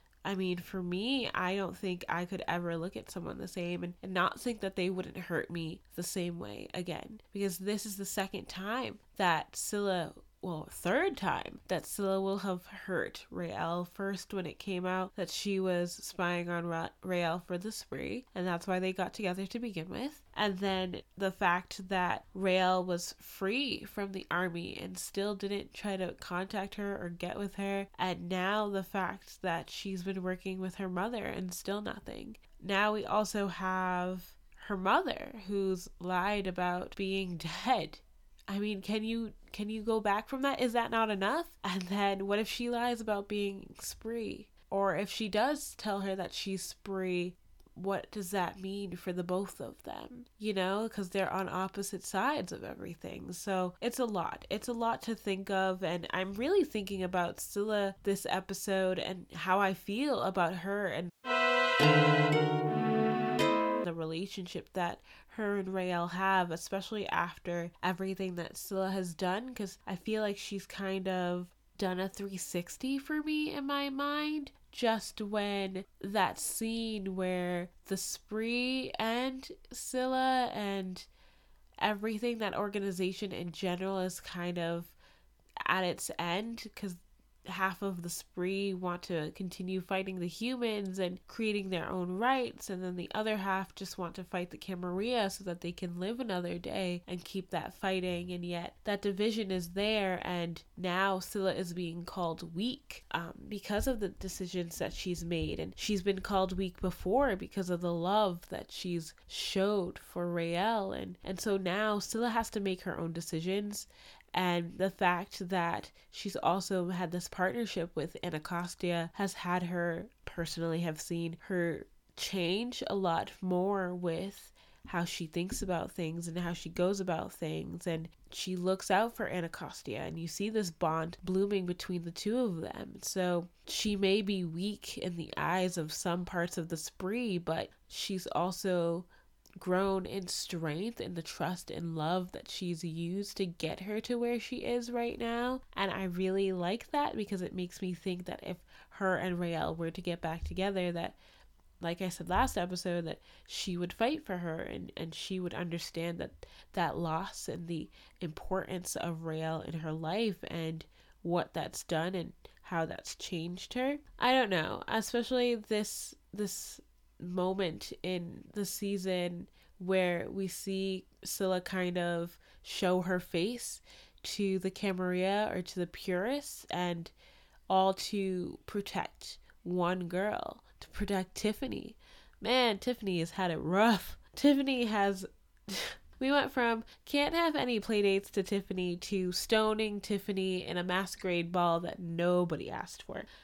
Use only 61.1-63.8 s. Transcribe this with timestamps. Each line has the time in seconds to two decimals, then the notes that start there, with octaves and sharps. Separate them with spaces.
61.26 B3 B4 C5 E5
61.80 D3 D#3 F5 A#5
62.32 F#4 A#4 F#5
62.68 A3 B3
63.39 E4 C5 D#5 B5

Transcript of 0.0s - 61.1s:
I mean, for me, I don't think I could ever look at someone the same and, and not think that they wouldn't hurt me the same way again. Because this is the second time that Scylla well, third time that Scylla will have hurt Raelle. First, when it came out that she was spying on Ra- Raelle for the spree, and that's why they got together to begin with. And then the fact that Raelle was free from the army and still didn't try to contact her or get with her. And now the fact that she's been working with her mother and still nothing. Now we also have her mother who's lied about being dead I mean, can you can you go back from that? Is that not enough? And then what if she lies about being spree? Or if she does tell her that she's spree, what does that mean for the both of them? You know, because they're on opposite sides of everything. So it's a lot. It's a lot to think of. And I'm really thinking about Scylla this episode and how I feel about her and